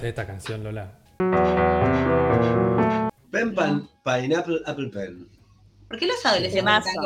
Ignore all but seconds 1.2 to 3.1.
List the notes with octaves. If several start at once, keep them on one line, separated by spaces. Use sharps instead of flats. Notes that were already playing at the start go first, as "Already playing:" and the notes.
Already playing: F#3
E2
E2
C3
E3
A#2
F#3
A3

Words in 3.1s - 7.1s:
Pen Pan, Pineapple Apple Pen. ¿Por qué los adolescentes Temazo. están